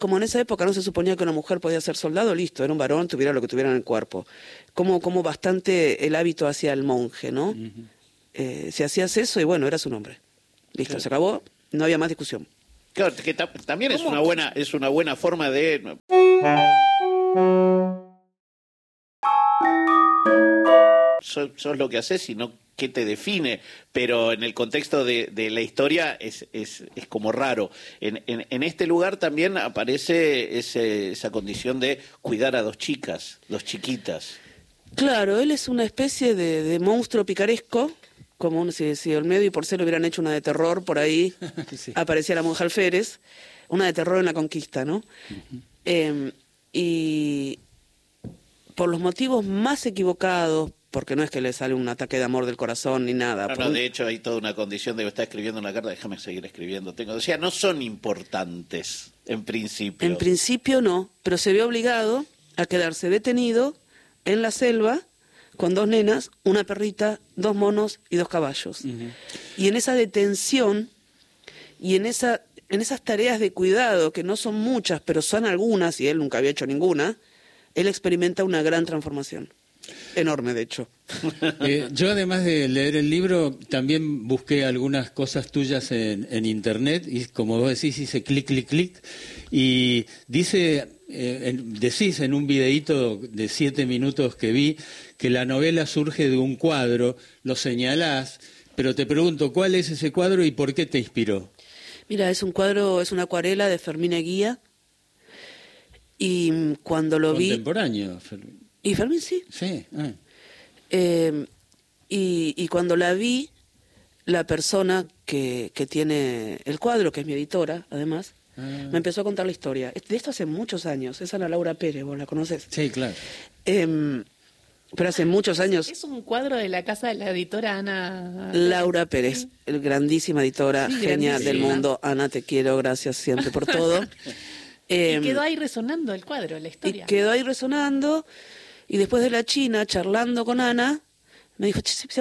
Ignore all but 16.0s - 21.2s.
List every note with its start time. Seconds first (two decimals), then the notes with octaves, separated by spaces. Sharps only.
16.11 F#4
16.43 D3
16.56 G5
17.00 F#4
17.35 F#3
19.23 G#5 A5 C#6 E6
19.61 E4 G5 A#6
19.87 D6 D#6
20.25 A3 E4 C#5 G#6
20.65 C5 E5 B5 D6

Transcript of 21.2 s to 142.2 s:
sos, sos lo que haces, sino qué te define, pero en el contexto de, de la historia es, es, es como raro. En, en, en este lugar también aparece ese- esa condición de cuidar a dos chicas, dos chiquitas. Claro, él es una especie de, de monstruo picaresco, como un, si, si Olmedo y Porcel hubieran hecho una de terror por ahí, Sí. aparecía la monja alférez, una de terror en la conquista, ¿no? Eh, y por los motivos más equivocados, porque no es que le sale un ataque de amor del corazón ni nada. No, de hecho hay toda una condición de estar escribiendo una carta, déjame seguir escribiendo. Tengo, o sea, no son importantes en principio. En principio no, pero se ve obligado a quedarse detenido en la selva con dos nenas, una perrita, dos monos y dos caballos. Y en esa detención y en esa en esas tareas de cuidado que no son muchas, pero son algunas y él nunca había hecho ninguna, él experimenta una gran transformación. Enorme, de hecho. Eh, yo además de leer el libro, también busqué algunas cosas tuyas en, en internet y como vos decís, hice clic, clic, clic y dice, eh, en- decís en un videíto de siete minutos que vi que la novela surge de un cuadro, lo señalás, pero te pregunto, ¿cuál es ese cuadro y por qué te inspiró? Mira, es un cuadro, es una acuarela de Fermín Eguía. Y mm, cuando lo vi. Contemporáneo. Fer- Y Fermín sí. Sí. Eh, y, y cuando la vi, la persona que, que tiene el cuadro, que es mi editora, además, Ah. me empezó a contar la historia. Es- De esto hace muchos años. Es Ana Laura Pérez, vos la conoces. Sí, claro. Em, pero hace muchos años. Es un cuadro de la casa de la editora Ana. Laura Pérez, el grandísima editora, Sí, genial del mundo. Ana, te quiero, gracias siempre por todo. Y Em, quedó ahí resonando el cuadro, la y historia. quedó ahí resonando. Y después de la China, charlando con Ana, me dijo, "Che, si